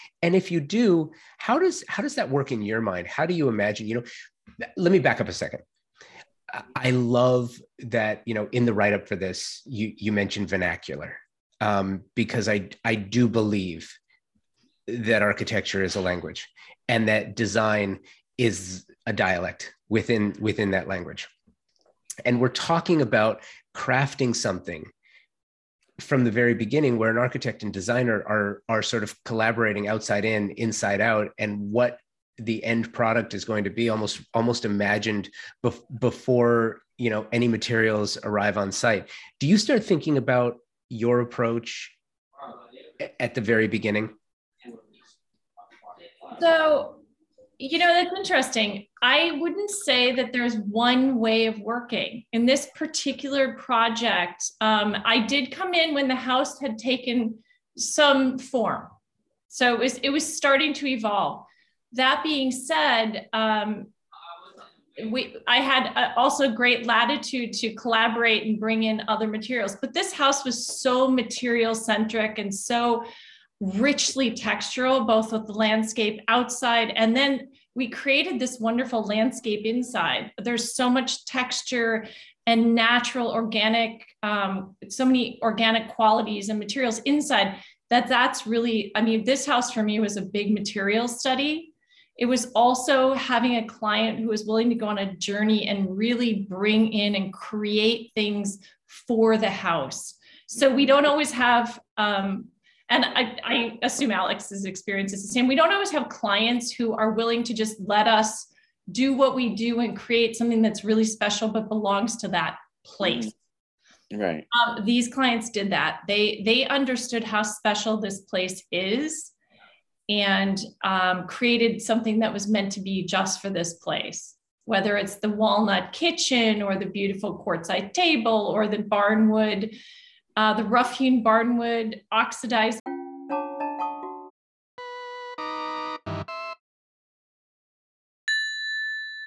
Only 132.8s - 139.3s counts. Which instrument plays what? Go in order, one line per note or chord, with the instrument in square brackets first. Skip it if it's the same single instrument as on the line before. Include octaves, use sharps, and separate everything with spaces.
[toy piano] C#4 F4 G5
D4 C#5 F#5 A5 A#5 D6
D4 D#5 A5 A#5
F#5 A5 C#6 D#6
F#4
[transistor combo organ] B4
D#4 B4 A#5 D6
G2 D#3 E3
E5 C6
[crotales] A6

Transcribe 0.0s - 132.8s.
And if you do how does how does that work in your mind? How do you imagine you know let me back up a second. I love that you know in the write up for this you you mentioned vernacular um, because i i do believe that architecture is a language and that design is a dialect within within that language. And we're talking about crafting something from the very beginning where an architect and designer are are sort of collaborating outside in inside out and what the end product is going to be almost almost imagined bef- before you know any materials arrive on site. Do you start thinking about your approach at the very beginning so, you know, that's interesting. I wouldn't say that there's one way of working. In this particular project, um, I did come in when the house had taken some form. So it was it was starting to evolve. That being said, um, we I had uh, also great latitude to collaborate and bring in other materials. But this house was so material centric and so richly textural, both with the landscape outside and then we created this wonderful landscape inside. There's so much texture and natural organic, um, so many organic qualities and materials inside that that's really, I mean, this house for me was a big material study. It was also having a client who was willing to go on a journey and really bring in and create things for the house. So we don't always have um, and I, I assume Alex's experience is the same. We don't always have clients who are willing to just let us do what we do and create something that's really special but belongs to that place. Right. Um, these clients did that. They they understood how special this place is, and um, created something that was meant to be just for this place. Whether it's the walnut kitchen or the beautiful quartzite table or the barnwood uh, the rough hewn barnwood oxidized